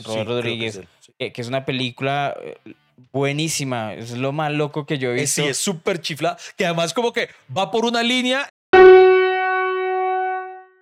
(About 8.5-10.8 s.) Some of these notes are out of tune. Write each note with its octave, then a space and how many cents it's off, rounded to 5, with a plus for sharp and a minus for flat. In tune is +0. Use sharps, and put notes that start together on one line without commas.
F#4 +15